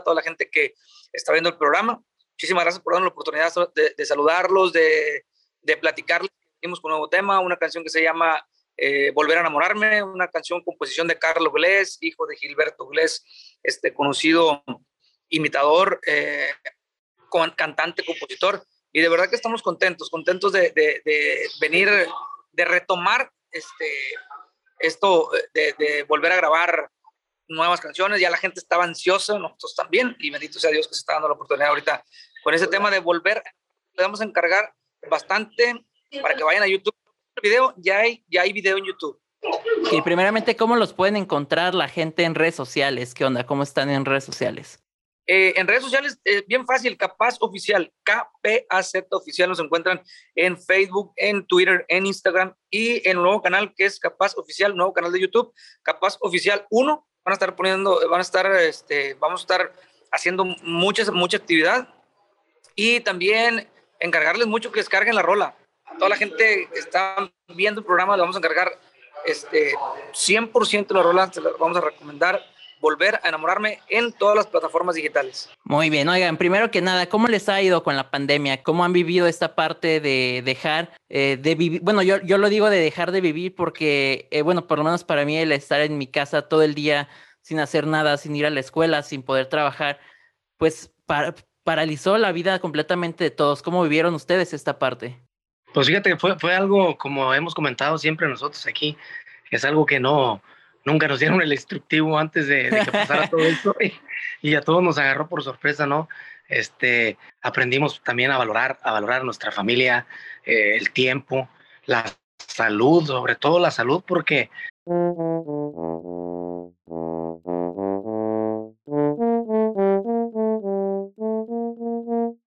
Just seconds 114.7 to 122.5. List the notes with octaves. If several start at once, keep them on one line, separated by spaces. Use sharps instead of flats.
F3
E3
D3
E2
F2
E2
F2
G2
A2
D3
A#3
A3
G3
A#3
A3
G3
A3
A#3
A#3
A#3